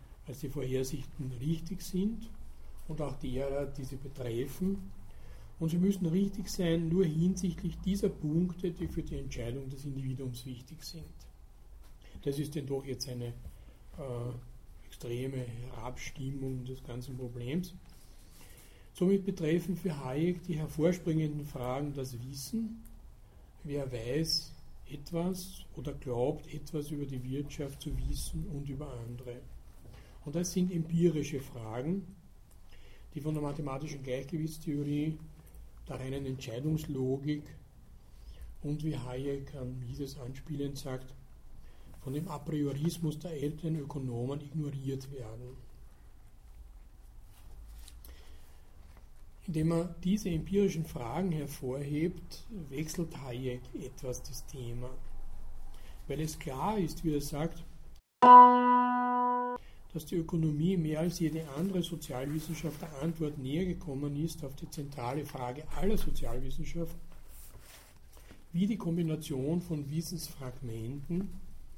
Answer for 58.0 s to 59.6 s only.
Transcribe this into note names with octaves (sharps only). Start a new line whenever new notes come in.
B3 B5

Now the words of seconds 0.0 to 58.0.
als die Vorhersichten richtig sind und auch derer, die sie betreffen. Und sie müssen richtig sein nur hinsichtlich dieser Punkte, die für die Entscheidung des Individuums wichtig sind. Das ist denn doch jetzt eine äh, extreme Herabstimmung des ganzen Problems. Somit betreffen für Hayek die hervorspringenden Fragen das Wissen, wer weiß etwas oder glaubt etwas über die Wirtschaft zu wissen und über andere. Und das sind empirische Fragen, die von der mathematischen Gleichgewichtstheorie, der reinen Entscheidungslogik und wie Hayek an Mises anspielend sagt, von dem Apriorismus der älteren Ökonomen ignoriert werden. Indem er diese empirischen Fragen hervorhebt, wechselt Hayek etwas das Thema. Weil es klar ist, wie er sagt,